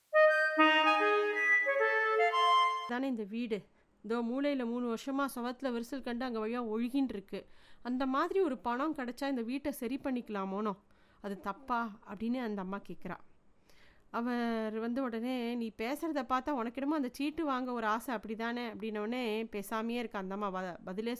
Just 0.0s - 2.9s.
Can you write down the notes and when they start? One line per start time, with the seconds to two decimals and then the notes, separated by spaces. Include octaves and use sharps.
0.13 D#5
0.29 G6
0.57 D#4
0.85 G#5
1.00 G#4
1.35 B6
1.66 C#5
1.79 A4
2.18 F5
2.32 C6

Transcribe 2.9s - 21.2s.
தானே இந்த வீடு. இதோ மூளையில் மூணு வருஷமாக சுவத்தில் விரிசல் கண்டு அங்கே வழியாக ஒழுகின்னு இருக்கு. அந்த மாதிரி ஒரு பணம் கிடச்சா இந்த வீட்டை சரி பண்ணிக்கலாமோனோ? அது தப்பா? அப்படின்னு அந்த அம்மா கேட்குறா அவர் வந்து உடனே நீ பேசுகிறத பார்த்தா உனக்கிடமோ அந்த சீட்டு வாங்க ஒரு ஆசை அப்படி தானே அப்படின்னோடனே பேசாமையே இருக்க அந்த அம்மா பதிலே